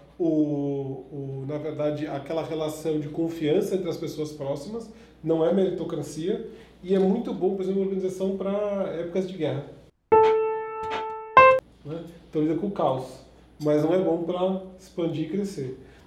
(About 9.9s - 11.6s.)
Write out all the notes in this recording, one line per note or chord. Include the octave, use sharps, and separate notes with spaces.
A4
C5